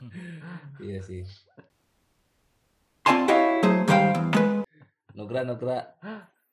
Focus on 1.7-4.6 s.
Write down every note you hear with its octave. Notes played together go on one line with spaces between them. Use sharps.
C4 F4 D5 G#5 A5 C6
E4 F#4 G4 C#5 D#5 F5
F#3 A3 G#4 C5
G#2 D#3 G3 C5 F5 G5
E2
G#3 B4